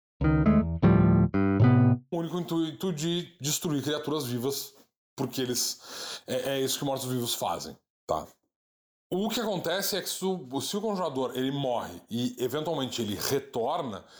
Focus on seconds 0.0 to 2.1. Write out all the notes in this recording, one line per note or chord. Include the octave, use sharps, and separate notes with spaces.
C#2 D#3
D#2 G#3 A3
E2
D2 A2 F3 G3
G2
A2 C3 B3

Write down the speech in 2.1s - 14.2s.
o único intuito de destruir criaturas vivas, porque eles é, é isso que mortos-vivos fazem, tá? O que acontece é que se o, se o, conjurador ele morre e eventualmente ele retorna,